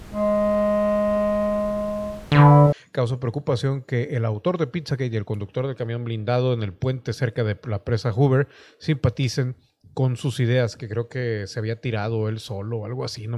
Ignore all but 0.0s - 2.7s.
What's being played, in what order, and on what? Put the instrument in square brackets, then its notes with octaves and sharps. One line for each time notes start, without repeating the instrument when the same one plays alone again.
[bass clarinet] G#3
[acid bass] D3 [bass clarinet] E3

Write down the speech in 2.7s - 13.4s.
Causa preocupación que el autor de Pizzagate y el conductor del camión blindado en el puente cerca de la presa Hoover simpaticen con sus ideas, que creo que se había tirado él solo o algo así, no